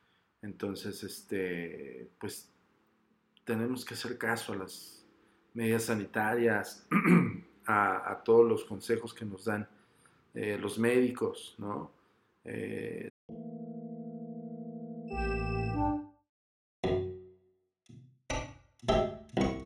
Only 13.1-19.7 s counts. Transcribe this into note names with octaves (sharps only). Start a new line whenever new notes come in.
E3 A3 A#3
A1 G4 E7
A#1 G#2 D4 G5
F#2
C#4 D4 D6
D2 G#3 G4 E5
C2 C#6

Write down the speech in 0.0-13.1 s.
Entonces, este, pues tenemos que hacer caso a las medidas sanitarias, a, todos los consejos que nos dan eh, los médicos, ¿no? Eh,